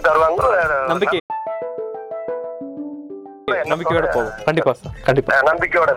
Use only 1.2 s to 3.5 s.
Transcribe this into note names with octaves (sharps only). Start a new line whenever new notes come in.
A5
E5
B4
A4
G5
E5
B4
E5
C#4
D4
D4
G4
G5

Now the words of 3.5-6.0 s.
நம்பிக்கையோட போகும் கண்டிப்பா சார் கண்டிப்பா. நம்பிக்கையோட